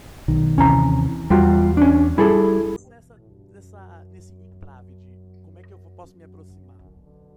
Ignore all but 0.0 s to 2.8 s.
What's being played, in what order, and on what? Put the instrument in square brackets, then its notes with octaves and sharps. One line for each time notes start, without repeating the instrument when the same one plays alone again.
[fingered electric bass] B1 D#3
[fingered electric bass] D#2 C3 E3 [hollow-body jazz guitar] C#4 A#5
[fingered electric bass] E2 [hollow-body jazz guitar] G3 F4 F#4
[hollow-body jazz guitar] C#4 D4
[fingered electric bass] G3 [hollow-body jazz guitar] E4 G#4 A4